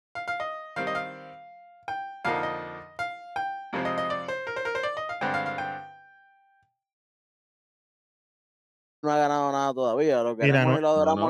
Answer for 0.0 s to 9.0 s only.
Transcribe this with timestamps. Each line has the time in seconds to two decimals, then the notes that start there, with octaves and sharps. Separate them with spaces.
0.15 F5
0.28 F5
0.40 D#5
0.76 D#3 G3 C4 F5
0.87 D#5
0.95 F5
1.88 G5
2.25 F2 D3 F3 A#3 D#4 F5
2.43 D#5
2.99 F5
3.36 G5
3.73 F2 C3 F3 G#3 C4
3.85 D#5
3.98 D#5
4.10 D5
4.28 C5
4.47 A#4
4.56 C5
4.65 A#4
4.75 C5
4.83 D5
4.97 D#5
5.09 F5
5.21 G2 D3 G#3 C4 G5
5.34 F5
5.46 F5
5.58 G5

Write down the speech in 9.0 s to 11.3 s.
no ha ganado nada todavía, lo queremos y lo adoramos